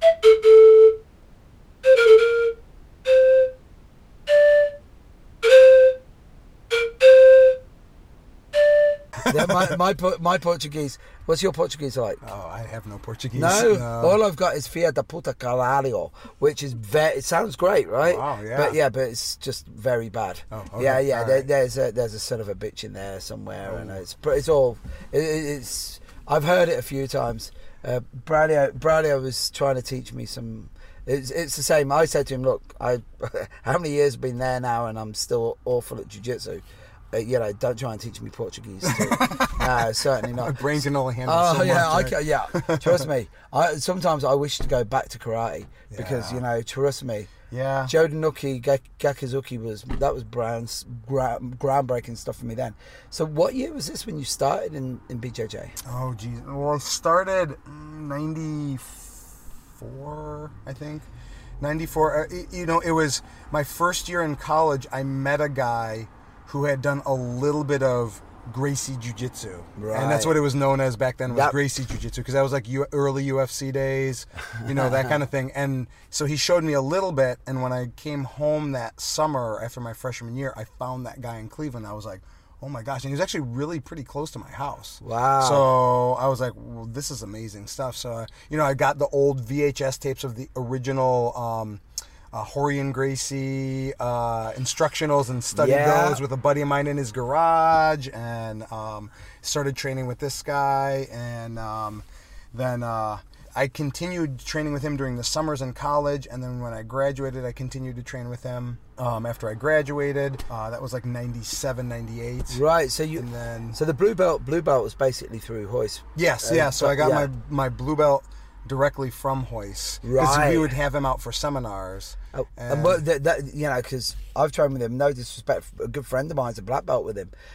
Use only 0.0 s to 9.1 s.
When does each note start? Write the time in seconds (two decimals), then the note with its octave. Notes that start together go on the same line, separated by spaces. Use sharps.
0.02 E5
0.23 A4
0.43 A4
1.84 C5
1.96 A#4
2.07 A4
2.18 A#4
3.06 C5
4.28 D5
5.43 A#4
5.49 C5
6.71 A#4
7.01 C5
8.54 D5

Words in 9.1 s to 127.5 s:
Yeah, my, my my Portuguese. What's your Portuguese like? oh i have no portuguese No, all I've got is Fia da puta caralho, which is very. It sounds great, right? Oh yeah. But yeah, but it's just very bad. Oh, okay, Yeah, yeah. There, right. there's a there's a son of a bitch in there somewhere, and Oh. it's but it's all. It- it's. I've heard it a few times. Uh, Braulio, Braulio was trying to teach me some. It's, it's the same. I said to him, "Look, I how many years have been there now, and I'm still awful at jiu-jitsu. Uh, you know, don't try and teach me Portuguese. Too. no, certainly my not. brain can only handle Oh so yeah, I much ca- yeah. Trust me. I sometimes I wish to go back to karate because you know, trust me. Yeah Joe Danuki, Gak- was that was Brown's groundbreaking stuff for me then. So what year was this when you started in, in BJJ? Oh geez. Well, I started '94, I think. '94. Uh, you know, it was my first year in college. I met a guy who had done a little bit of Gracie Jiu Jitsu, and that's what it was known as back then was Yep. Gracie Jiu Jitsu because that was like U- early UFC days, you know that kind of thing. And so he showed me a little bit. And when I came home that summer after my freshman year, I found that guy in Cleveland. I was like. Oh my gosh! And he was actually really pretty close to my house. Wow. So I was like, well, this is amazing stuff. So, uh, you know, I got the old VHS tapes of the original um, uh, Rorion Gracie uh, instructionals and studied Yeah. those with a buddy of mine in his garage and um, started training with this guy. And um, then uh, I continued training with him during the summers in college. And then when I graduated, I continued to train with him um, after I graduated. Uh, that was like 97, 98. Right. So you. And then So the blue belt, blue belt was basically through Royce. Yes, Uh, yeah. So I got yeah. my my blue belt directly from Royce because Right. we would have him out for seminars. Oh, and what that, that you know, because I've trained with him. No disrespect, a good friend of mine's a black belt with him,